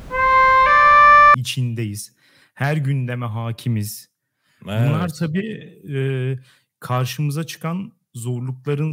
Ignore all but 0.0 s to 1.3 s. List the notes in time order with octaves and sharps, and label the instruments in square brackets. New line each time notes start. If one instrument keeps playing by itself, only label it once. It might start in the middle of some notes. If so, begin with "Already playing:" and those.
[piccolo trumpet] C5
D5